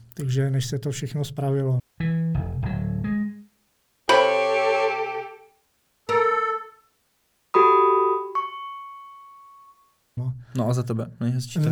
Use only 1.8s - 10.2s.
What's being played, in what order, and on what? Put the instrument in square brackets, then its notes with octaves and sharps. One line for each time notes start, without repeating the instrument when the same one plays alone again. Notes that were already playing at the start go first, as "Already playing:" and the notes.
[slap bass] E3
F1
D1 F#3
G#3
[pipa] C3 B5 [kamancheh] G4 A4 [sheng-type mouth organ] C#5 C6
[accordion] A4 [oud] A#4
[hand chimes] F#4 G4 A4 B5 D#6
C#6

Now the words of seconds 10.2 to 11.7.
No. No a za tebe nejhezčí trasa?